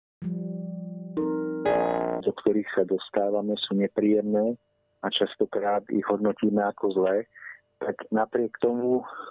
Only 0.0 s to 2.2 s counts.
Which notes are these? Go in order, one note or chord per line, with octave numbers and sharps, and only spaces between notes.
F3 G3
C4 D#4 A#4
A#1 G#4 D5